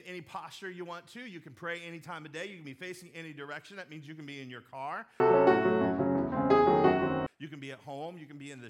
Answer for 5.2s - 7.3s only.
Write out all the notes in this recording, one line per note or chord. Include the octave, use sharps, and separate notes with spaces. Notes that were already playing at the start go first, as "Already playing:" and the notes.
Already playing: C3 F#4 A4
F#3 C#4
A2 F#4
F#3 A3
F#2
C#3 F#3
E2
C#3 G#3 C4
E2 G#4
D#3 F#3 A3
F#2 F#4
D#3 F#3 C4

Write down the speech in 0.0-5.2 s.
in any posture you want to. You can pray any time of day. You can be facing any direction. That means you can be in your car.